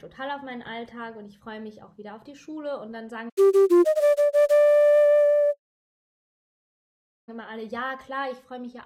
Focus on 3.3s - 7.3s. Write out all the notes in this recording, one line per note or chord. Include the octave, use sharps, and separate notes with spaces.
G4
G4
F4
D#5
D#5
D5
D5
D5
D5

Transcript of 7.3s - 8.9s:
immer alle, ja klar, ich freue mich ja